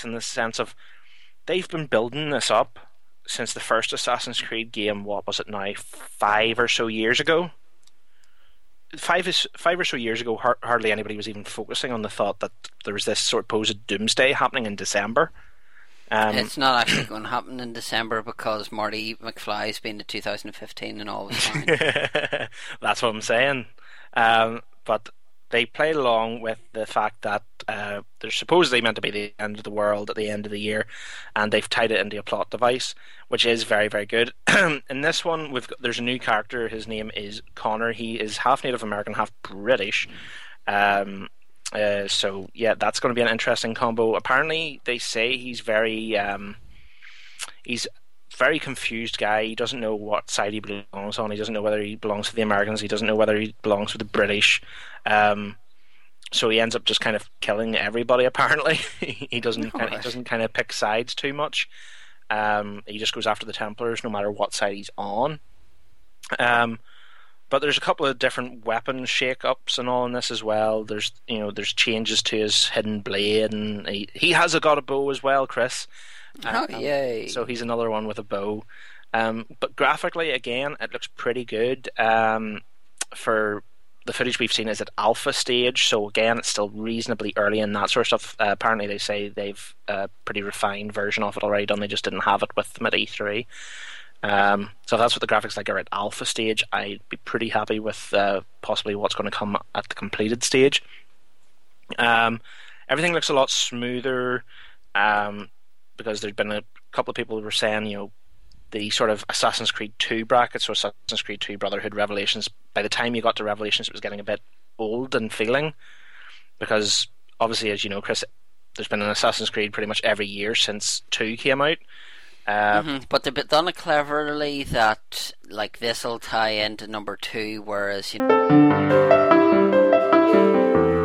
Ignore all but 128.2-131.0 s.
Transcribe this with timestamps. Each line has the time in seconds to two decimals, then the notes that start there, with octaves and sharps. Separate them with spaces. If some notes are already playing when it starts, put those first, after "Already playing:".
Already playing: C4
128.29 A4
128.49 D3
128.70 G2
128.90 G4 C5
129.11 E5
129.31 E4
129.52 G3
129.72 D4 C5
129.93 E5
129.99 G4
130.13 E4
130.26 A4
130.33 G3
130.54 C4
130.74 E2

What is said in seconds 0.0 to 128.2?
in the sense of they've been building this up since the first Assassin's Creed game. What was it now? Five or so years ago. Five is five or so years ago. hardly anybody was even focusing on the thought that there was this sort of supposed doomsday happening in December. Um, it's not actually going to happen in December because Marty McFly's been to 2015 and all the time. That's what I'm saying. Um, but they played along with the fact that uh, they're supposedly meant to be the end of the world at the end of the year, and they've tied it into a plot device, which is very, very good. in this one, we've got, there's a new character. His name is Connor. He is half Native American, half British. Um, uh, so yeah, that's going to be an interesting combo. Apparently, they say he's very um, he's very confused guy. He doesn't know what side he belongs on. He doesn't know whether he belongs to the Americans. He doesn't know whether he belongs to the British. Um, so he ends up just kind of killing everybody. Apparently, he doesn't kind of, he doesn't kind of pick sides too much. Um, he just goes after the Templars no matter what side he's on. Um, but there's a couple of different weapon shake-ups and all in this as well. There's you know there's changes to his hidden blade, and he he has a got a bow as well, Chris. Oh um, yay! So he's another one with a bow. Um, but graphically, again, it looks pretty good. Um, for the footage we've seen is at alpha stage, so again, it's still reasonably early in that sort of stuff. Uh, apparently, they say they've a pretty refined version of it already done. They just didn't have it with them at E3. Um, so if that's what the graphics like are at alpha stage, I'd be pretty happy with uh, possibly what's going to come at the completed stage. Um, everything looks a lot smoother um, because there's been a couple of people who were saying, you know, the sort of Assassin's Creed 2 brackets, or Assassin's Creed 2 Brotherhood Revelations, by the time you got to Revelations, it was getting a bit old and feeling because obviously, as you know, Chris, there's been an Assassin's Creed pretty much every year since 2 came out. Uh, mm-hmm. But they've done it cleverly that like this will tie into number two, whereas you